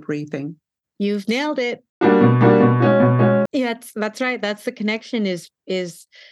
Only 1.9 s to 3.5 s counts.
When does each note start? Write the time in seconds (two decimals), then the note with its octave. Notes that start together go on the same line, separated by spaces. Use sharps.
2.01 G3 A#3 D4 F#4
2.21 B2
2.41 G3 A#3 D4 F#4
2.60 B2
2.80 G#3 C#4 F#4
3.00 B2
3.19 G#3 C#4 F#4